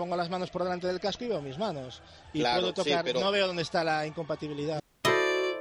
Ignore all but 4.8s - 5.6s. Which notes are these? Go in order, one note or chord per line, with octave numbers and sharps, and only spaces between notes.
E4 F#4 A4 C5 D5 D#5